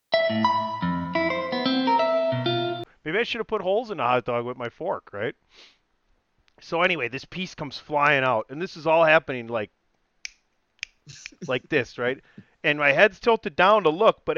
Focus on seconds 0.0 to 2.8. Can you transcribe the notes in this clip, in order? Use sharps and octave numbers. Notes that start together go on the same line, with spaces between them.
E5
A2
B5
F2
E4
C5
B3
C4
A#4
E5
B2
F4